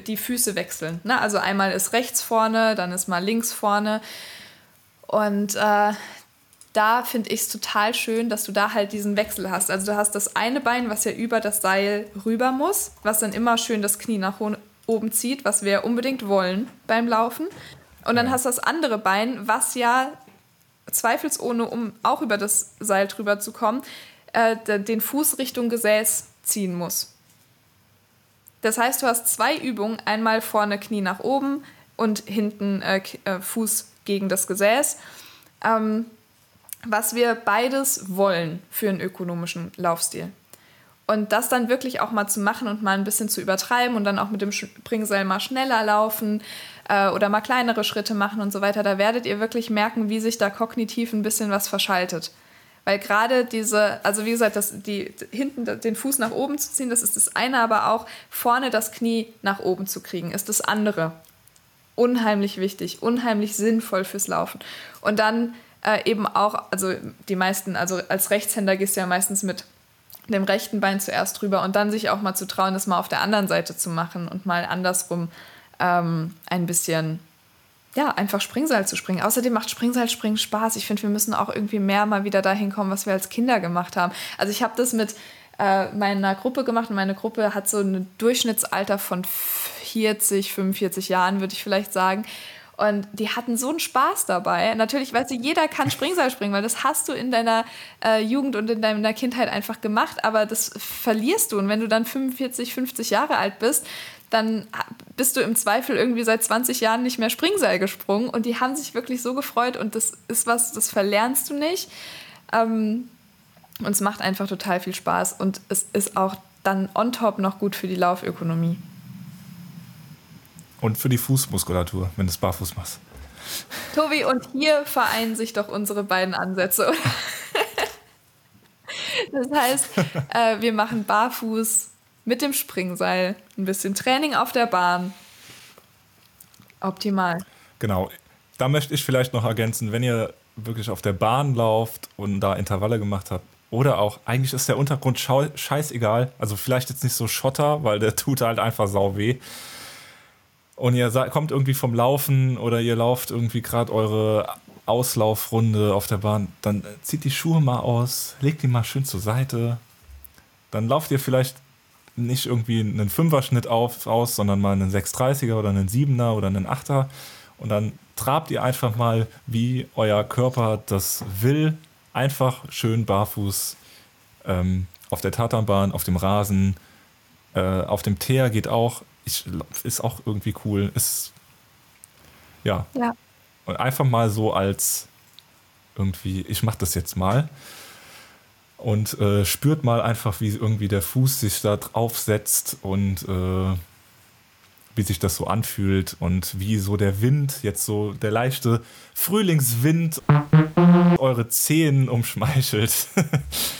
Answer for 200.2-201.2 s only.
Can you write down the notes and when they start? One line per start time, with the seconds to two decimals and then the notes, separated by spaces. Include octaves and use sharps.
200.29 D3
200.53 D#3
200.77 F3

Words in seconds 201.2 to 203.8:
eure Zehen umschmeichelt.